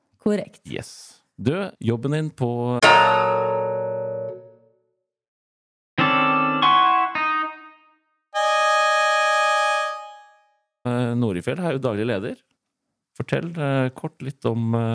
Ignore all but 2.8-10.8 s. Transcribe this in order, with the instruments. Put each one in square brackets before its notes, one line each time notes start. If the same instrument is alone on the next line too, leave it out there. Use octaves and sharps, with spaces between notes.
[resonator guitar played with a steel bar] A#2 F#3 A4 D#5 A#5
[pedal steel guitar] D#3 C4 C#4 A4 D5
E4 F#5 G#5 C6 C#6
D#4
[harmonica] D5 D#5 G#5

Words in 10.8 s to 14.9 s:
Norefjell er jo daglig leder. Fortell kort litt om